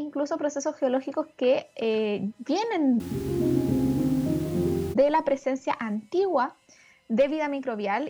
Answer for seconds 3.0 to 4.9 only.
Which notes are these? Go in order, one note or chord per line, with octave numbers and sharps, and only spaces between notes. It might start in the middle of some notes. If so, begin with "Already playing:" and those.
Already playing: F2 C#4
C#2 G4
F4
C3 D#4
C#4
C#2 C4
D#3 C4
F2 D#4
F4
F2
G4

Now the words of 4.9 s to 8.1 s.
de la presencia antigua de vida microbial